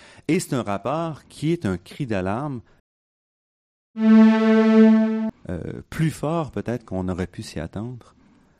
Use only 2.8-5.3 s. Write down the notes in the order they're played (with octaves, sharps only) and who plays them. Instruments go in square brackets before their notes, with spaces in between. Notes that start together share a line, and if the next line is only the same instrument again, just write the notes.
[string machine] A3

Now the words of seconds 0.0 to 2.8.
Et c'est un rapport qui est un cri d'alarme